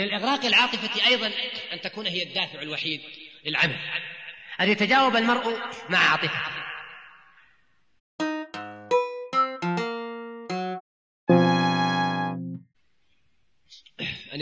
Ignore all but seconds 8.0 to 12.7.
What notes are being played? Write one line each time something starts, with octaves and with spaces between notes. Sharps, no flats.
D#4
G#2
B4
C4
F3
A#3
F#3
G2 B2 F3 C4 G#5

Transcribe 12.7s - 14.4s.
أن